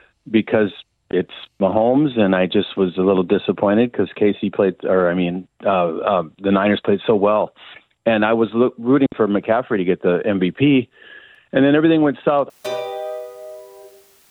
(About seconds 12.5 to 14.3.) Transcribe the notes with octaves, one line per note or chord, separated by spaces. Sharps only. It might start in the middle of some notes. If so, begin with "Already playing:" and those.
G4 B4 D#5